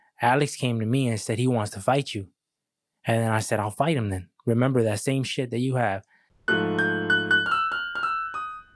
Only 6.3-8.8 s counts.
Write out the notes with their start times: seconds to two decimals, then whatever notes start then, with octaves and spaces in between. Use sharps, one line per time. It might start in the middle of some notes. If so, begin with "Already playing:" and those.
6.48 G#2 F3 A3 F#6
6.78 G6
7.10 F#6
7.31 F#6
7.46 F6
7.51 E6
7.72 F6
7.95 F6
8.03 E6
8.34 D#6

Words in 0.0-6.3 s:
Alex came to me and said he wants to fight you. And then I said, I'll fight him then. Remember that same shit that you have